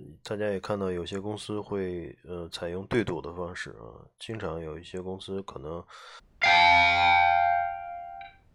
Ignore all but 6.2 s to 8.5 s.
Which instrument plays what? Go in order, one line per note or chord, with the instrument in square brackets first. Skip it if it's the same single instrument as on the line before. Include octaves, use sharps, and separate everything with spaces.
[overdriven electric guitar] F5 G5